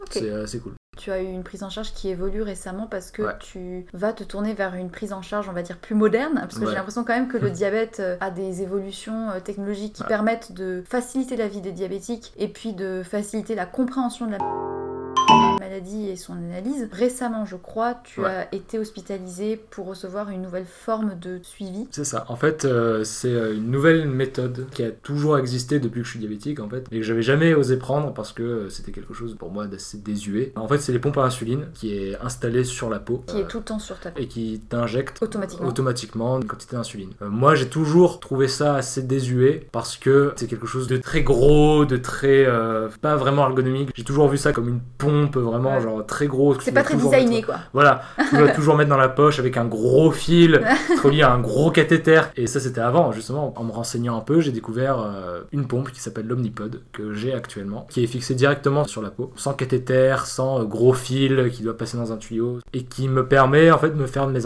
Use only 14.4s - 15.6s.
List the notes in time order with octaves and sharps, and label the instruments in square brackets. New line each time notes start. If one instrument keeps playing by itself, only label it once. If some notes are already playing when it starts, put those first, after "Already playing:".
Already playing: [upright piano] F2 C3 [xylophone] G#5 A#5
[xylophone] C6
[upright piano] D#2 D#3 G3 [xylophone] A5 B5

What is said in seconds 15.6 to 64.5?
maladie et son analyse. Récemment, je crois, tu as été hospitalisé pour recevoir une nouvelle forme de suivi. C'est ça. En fait, euh, c'est une nouvelle méthode qui a toujours existé depuis que je suis diabétique, en fait, mais que j'avais jamais osé prendre parce que c'était quelque chose pour moi d'assez désuet. En fait, c'est les pompes à insuline qui est installée sur la peau Qui euh, est tout le temps sur ta peau. et qui t'injecte Automatiquement. automatiquement une quantité d'insuline. Euh, moi, j'ai toujours trouvé ça assez désuet parce que c'est quelque chose de très gros, de très euh, pas vraiment ergonomique. J'ai toujours vu ça comme une pompe vraiment Ouais. genre très grosse. C'est pas très designé, mettre- quoi. voilà, tu dois toujours mettre dans la poche avec un gros fil, relié à un gros cathéter. Et ça, c'était avant, justement. En me renseignant un peu, j'ai découvert euh, une pompe qui s'appelle l'Omnipod, que j'ai actuellement, qui est fixée directement sur la peau, sans cathéter, sans euh, gros fil qui doit passer dans un tuyau, et qui me permet en fait de me faire mes